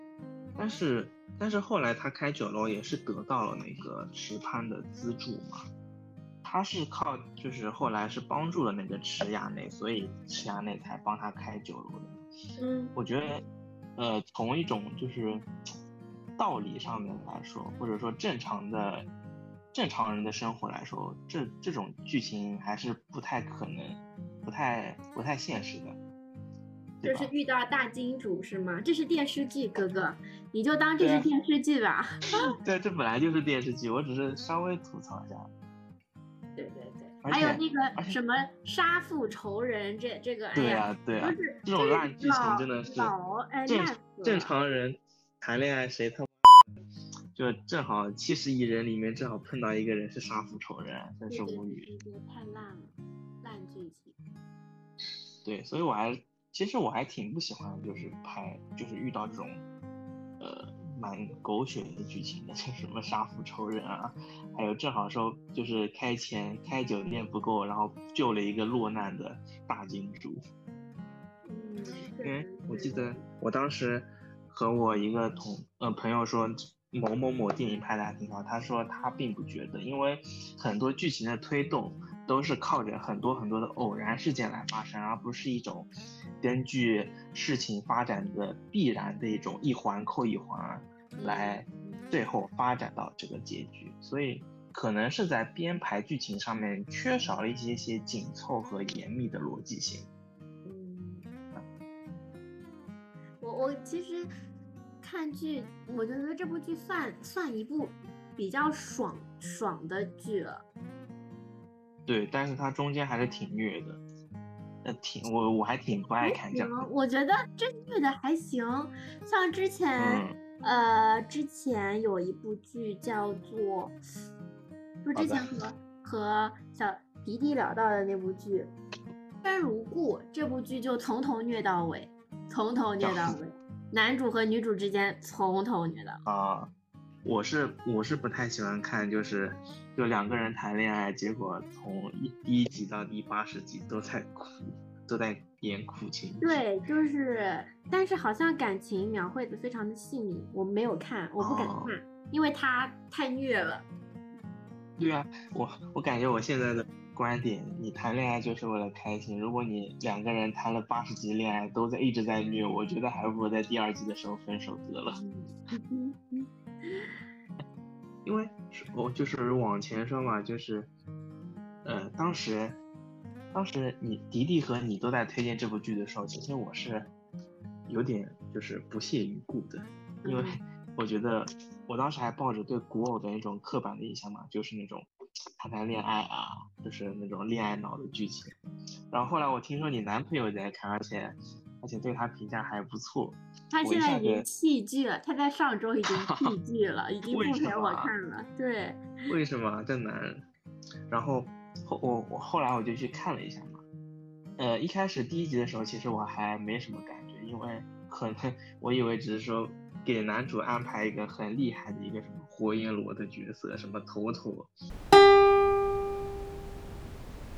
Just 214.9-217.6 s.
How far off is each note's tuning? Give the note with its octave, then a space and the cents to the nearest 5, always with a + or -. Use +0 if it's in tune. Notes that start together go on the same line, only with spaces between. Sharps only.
G4 +25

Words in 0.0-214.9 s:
但是但是后来他开酒楼也是得到了那个池潘的资助嘛，他是靠就是后来是帮助了那个池亚内，所以池亚内才帮他开酒楼的。嗯，我觉得。呃，从一种就是道理上面来说，或者说正常的正常人的生活来说，这这种剧情还是不太可能，不太不太现实的。就是遇到大金主是吗？这是电视剧，哥哥，你就当这是电视剧吧。对，这本来就是电视剧，我只是稍微吐槽一下。对对对，还有那个什么杀父仇人，这这个，对呀对呀，这种烂剧情真的是正正常人谈恋爱谁他就正好七十亿人里面正好碰到一个人是杀父仇人，真是无语。太烂了，烂剧情。对，所以我还其实我还挺不喜欢，就是拍就是遇到这种呃。蛮狗血的剧情的， 就什么杀父仇人啊，还有正好说就是开钱开酒店不够，然后救了一个落难的大金主。嗯，因为我记得我当时和我一个同呃朋友说某某某电影拍的还挺好，他说他并不觉得，因为很多剧情的推动都是靠着很多很多的偶然事件来发生，而不是一种根据事情发展的必然的一种一环扣一环。来，最后发展到这个结局，所以可能是在编排剧情上面缺少了一些些紧凑和严密的逻辑性。嗯，我我其实看剧，我觉得这部剧算算一部比较爽爽的剧了。对，但是它中间还是挺虐的，呃，挺我我还挺不爱看这样。我觉得这虐的还行，像之前。呃，之前有一部剧叫做，就之前和和小迪迪聊到的那部剧《生如故》，这部剧就从头虐到尾，从头虐到尾，男主和女主之间从头虐到。啊，我是我是不太喜欢看，就是就两个人谈恋爱，结果从一第一集到第八十集都在哭。都在演苦情，对，就是，但是好像感情描绘的非常的细腻，我没有看，我不敢看，因为他太虐了。对啊，我我感觉我现在的观点，你谈恋爱就是为了开心，如果你两个人谈了八十集恋爱都在一直在虐，我觉得还不如在第二季的时候分手得了。因为我就是往前说嘛，就是，呃，当时。当时你迪迪和你都在推荐这部剧的时候，其实我是有点就是不屑一顾的，因为我觉得我当时还抱着对古偶的那种刻板的印象嘛，就是那种谈谈恋爱啊，就是那种恋爱脑的剧情。然后后来我听说你男朋友在看，而且而且对他评价还不错。他现在已经弃剧了，他在上周已经弃剧了，已经 不陪我看了。对。为什么这男人？然后。后我我后来我就去看了一下嘛，呃，一开始第一集的时候，其实我还没什么感觉，因为 可能我以为只是说给男主安排一个很厉害的一个什么火影罗的角色，什么头头，